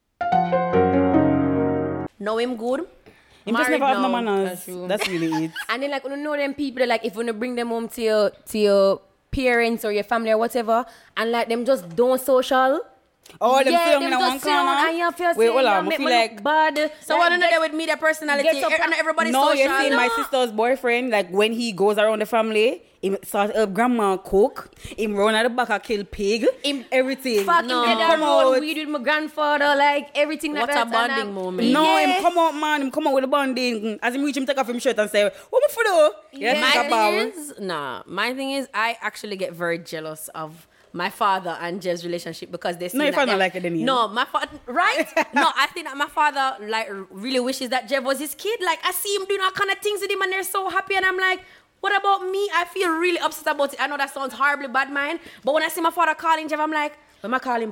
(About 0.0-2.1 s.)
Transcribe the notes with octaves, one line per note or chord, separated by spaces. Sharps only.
F5
F3 F#5
C5
F#2 A#4
C#4
C#3 D#4
A#3